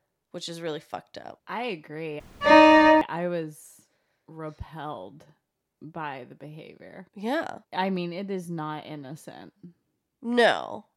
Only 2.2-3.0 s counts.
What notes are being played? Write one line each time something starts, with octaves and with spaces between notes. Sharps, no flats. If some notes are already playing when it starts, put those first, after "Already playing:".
D#4 D5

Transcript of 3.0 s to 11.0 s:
I was repelled by the behavior. Yeah. I mean, it is not innocent No.